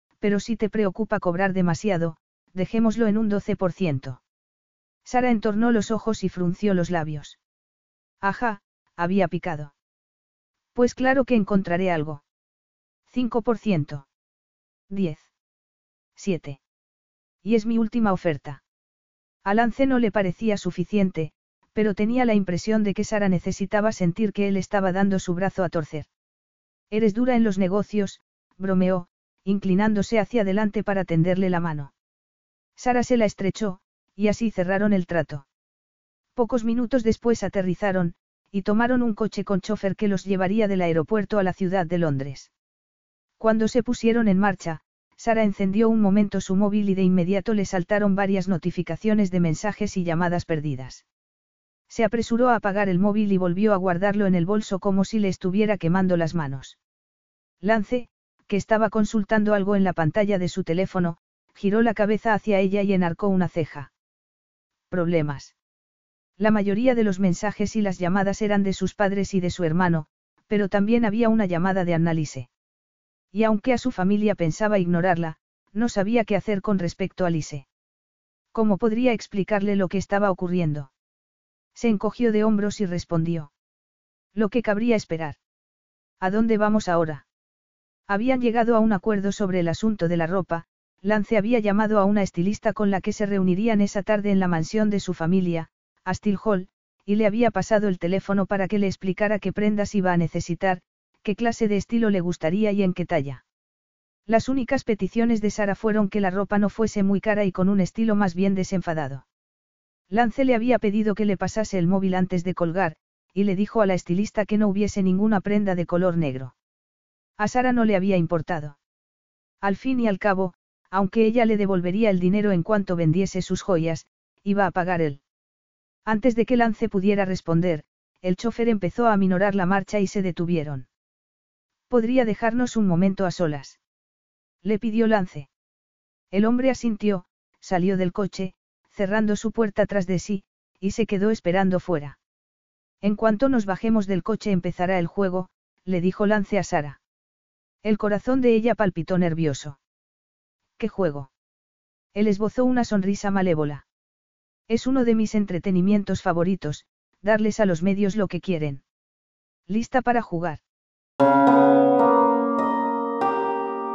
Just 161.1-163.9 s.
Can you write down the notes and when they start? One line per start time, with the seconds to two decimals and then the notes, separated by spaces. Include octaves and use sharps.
161.20 C#3
161.47 B3
161.99 A#3
162.58 D#5
163.21 G4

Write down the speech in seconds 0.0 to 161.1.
pero si te preocupa cobrar demasiado, dejémoslo en un 12%. Sara entornó los ojos y frunció los labios. Ajá, había picado. Pues claro que encontraré algo. 5%. 10. 7. Y es mi última oferta. A Lance no le parecía suficiente, pero tenía la impresión de que Sara necesitaba sentir que él estaba dando su brazo a torcer. Eres dura en los negocios, bromeó, inclinándose hacia adelante para tenderle la mano. Sara se la estrechó, y así cerraron el trato. Pocos minutos después aterrizaron, y tomaron un coche con chofer que los llevaría del aeropuerto a la ciudad de Londres. Cuando se pusieron en marcha, Sara encendió un momento su móvil y de inmediato le saltaron varias notificaciones de mensajes y llamadas perdidas. Se apresuró a apagar el móvil y volvió a guardarlo en el bolso como si le estuviera quemando las manos. Lance, que estaba consultando algo en la pantalla de su teléfono, giró la cabeza hacia ella y enarcó una ceja. Problemas. La mayoría de los mensajes y las llamadas eran de sus padres y de su hermano, pero también había una llamada de Annalise. Y aunque a su familia pensaba ignorarla, no sabía qué hacer con respecto a Lise. ¿Cómo podría explicarle lo que estaba ocurriendo? Se encogió de hombros y respondió. Lo que cabría esperar. ¿A dónde vamos ahora? Habían llegado a un acuerdo sobre el asunto de la ropa, Lance había llamado a una estilista con la que se reunirían esa tarde en la mansión de su familia, Astil Hall, y le había pasado el teléfono para que le explicara qué prendas iba a necesitar, qué clase de estilo le gustaría y en qué talla. Las únicas peticiones de Sara fueron que la ropa no fuese muy cara y con un estilo más bien desenfadado. Lance le había pedido que le pasase el móvil antes de colgar, y le dijo a la estilista que no hubiese ninguna prenda de color negro. A Sara no le había importado. Al fin y al cabo, aunque ella le devolvería el dinero en cuanto vendiese sus joyas, iba a pagar él. Antes de que Lance pudiera responder, el chofer empezó a aminorar la marcha y se detuvieron. ¿Podría dejarnos un momento a solas? Le pidió Lance. El hombre asintió, salió del coche, cerrando su puerta tras de sí, y se quedó esperando fuera. En cuanto nos bajemos del coche empezará el juego, le dijo Lance a Sara. El corazón de ella palpitó nervioso. ¿Qué juego? Él esbozó una sonrisa malévola. Es uno de mis entretenimientos favoritos, darles a los medios lo que quieren. ¿Lista para jugar?